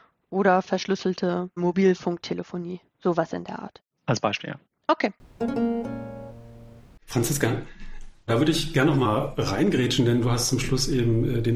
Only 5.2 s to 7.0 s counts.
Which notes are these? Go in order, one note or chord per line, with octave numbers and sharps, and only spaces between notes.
G#3 A#3
C#4
A#3
A#2 C#4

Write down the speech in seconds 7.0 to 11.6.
Franziska, da würde ich gerne noch mal reingrätschen, denn du hast zum Schluss eben äh, den